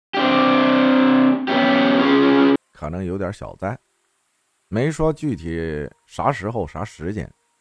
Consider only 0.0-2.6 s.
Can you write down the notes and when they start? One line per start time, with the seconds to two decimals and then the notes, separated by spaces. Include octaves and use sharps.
0.14 C4 D4 G4
1.48 B3 C#4 G4
1.98 C#4 F4 G#4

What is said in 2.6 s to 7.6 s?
可能有点小灾，没说具体啥时候啥时间，